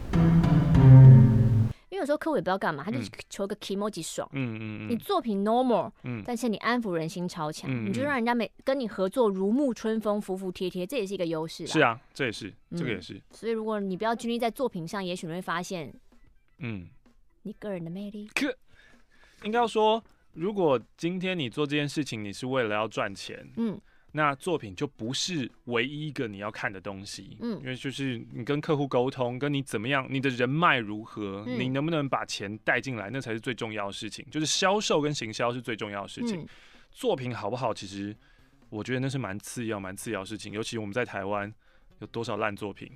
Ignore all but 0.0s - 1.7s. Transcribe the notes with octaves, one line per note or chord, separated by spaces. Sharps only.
E3
D3
C3
A2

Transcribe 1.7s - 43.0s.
因为有时候客户也不知道干嘛，他就 求个 kimoji 爽。嗯嗯嗯。你作品 normal，嗯，但是你安抚人心超强，嗯，你就让人家每跟你合作如沐春风，服服帖帖，这也是一个优势。是啊，这也是，这个也是。所以如果你不要拘泥在作品上，也许你会发现，嗯，你个人的魅力。可应该要说，如果今天你做这件事情，你是为了要赚钱，嗯。那作品就不是唯一一个你要看的东西，嗯，因为就是你跟客户沟通，跟你怎么样，你的人脉如何，嗯、你能不能把钱带进来，那才是最重要的事情。就是销售跟行销是最重要的事情，嗯、作品好不好，其实我觉得那是蛮次要、蛮次要的事情，尤其我们在台湾。有多少烂作品？